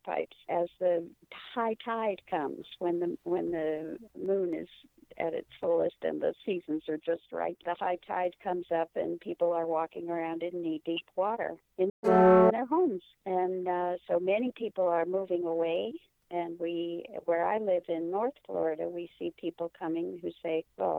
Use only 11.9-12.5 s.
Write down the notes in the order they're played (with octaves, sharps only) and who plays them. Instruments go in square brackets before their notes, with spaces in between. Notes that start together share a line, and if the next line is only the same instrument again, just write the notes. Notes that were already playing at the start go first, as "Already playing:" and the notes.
[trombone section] F#3 A3 [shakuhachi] G#4
[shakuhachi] F#4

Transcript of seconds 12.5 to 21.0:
their homes. And uh, so many people are moving away and we, where I live in North Florida, we see people coming who say, "Well,